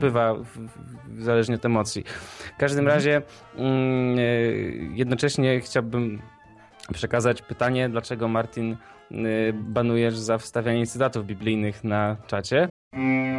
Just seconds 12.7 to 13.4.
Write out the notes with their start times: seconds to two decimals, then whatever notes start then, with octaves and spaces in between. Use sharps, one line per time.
12.95 C3